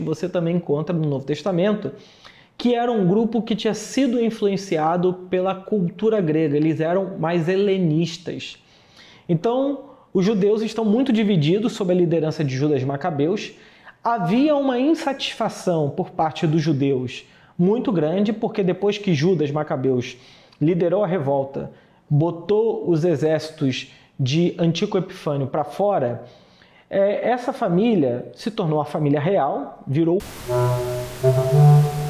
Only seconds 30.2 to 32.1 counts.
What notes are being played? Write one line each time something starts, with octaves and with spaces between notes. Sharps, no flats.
B2
C3
C3
D3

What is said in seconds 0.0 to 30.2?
você também encontra no Novo Testamento, que era um grupo que tinha sido influenciado pela cultura grega, eles eram mais helenistas. Então, os judeus estão muito divididos sob a liderança de Judas Macabeus. Havia uma insatisfação por parte dos judeus muito grande, porque depois que Judas Macabeus liderou a revolta, botou os exércitos de Antico Epifânio para fora, é, essa família se tornou a família real, virou